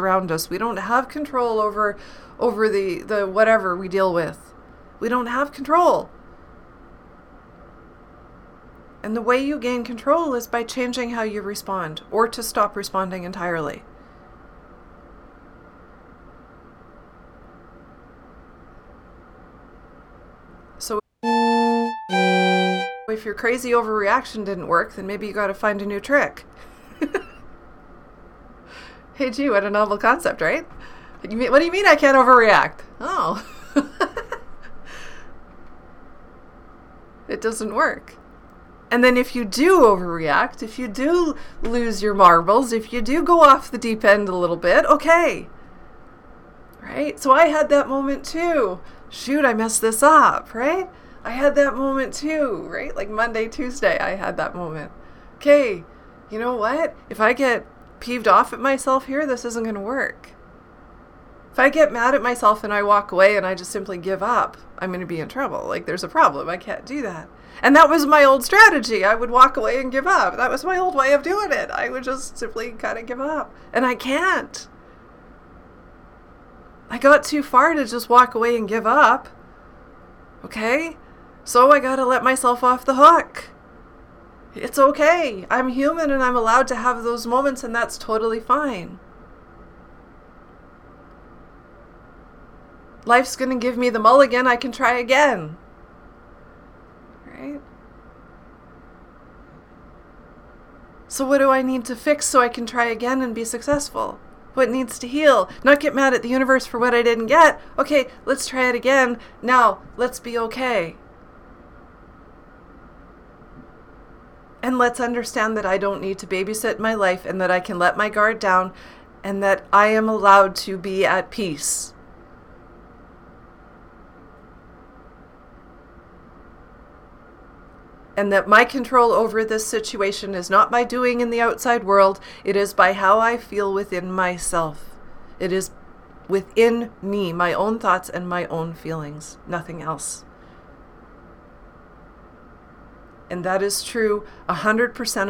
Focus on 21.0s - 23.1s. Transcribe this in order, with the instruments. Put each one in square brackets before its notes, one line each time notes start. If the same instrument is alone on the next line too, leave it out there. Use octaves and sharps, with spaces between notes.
[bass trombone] A#3 [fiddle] A5
[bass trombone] F#3 [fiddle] B4 G5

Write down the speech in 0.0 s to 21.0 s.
around us. We don't have control over over the the whatever we deal with. We don't have control. And the way you gain control is by changing how you respond or to stop responding entirely. So